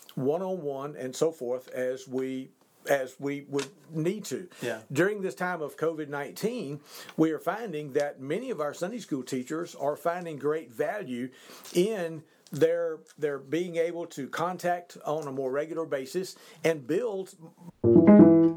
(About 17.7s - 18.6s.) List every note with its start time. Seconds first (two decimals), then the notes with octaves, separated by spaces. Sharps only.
17.84 A#2
17.95 E3
18.07 G#3
18.19 E3